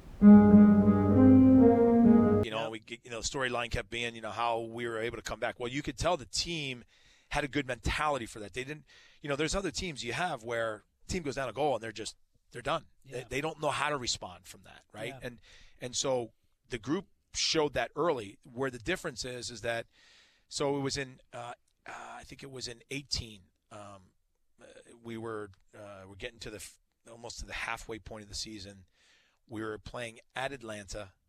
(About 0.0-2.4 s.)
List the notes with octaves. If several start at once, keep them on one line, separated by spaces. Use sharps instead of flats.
G2 G#3
G#3
G#3
C4
A#3
G2 G#3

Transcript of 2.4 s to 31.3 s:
You know, yep. we get, you know the storyline kept being you know how we were able to come back. Well, you could tell the team had a good mentality for that. They didn't, you know, there's other teams you have where team goes down a goal and they're just they're done. Yeah. They, they, don't know how to respond from that, right? Yeah. And and so the group showed that early. Where the difference is is that so it was in uh, uh, I think it was in 18. Um, uh, we were uh, we're getting to the almost to the halfway point of the season. We were playing at Atlanta.